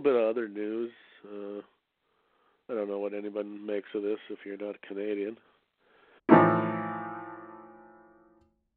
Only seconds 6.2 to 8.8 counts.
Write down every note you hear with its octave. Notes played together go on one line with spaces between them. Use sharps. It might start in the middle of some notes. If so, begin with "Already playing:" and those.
A2 E3 F3 A3 D#4 E4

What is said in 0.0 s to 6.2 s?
bit of other news. Uh, I don't know what anyone makes of this if you're not Canadian.